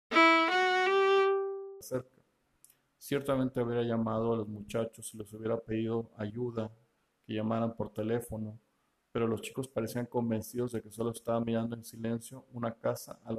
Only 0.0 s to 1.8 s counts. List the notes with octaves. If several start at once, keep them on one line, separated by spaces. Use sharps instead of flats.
E4
F#4
G4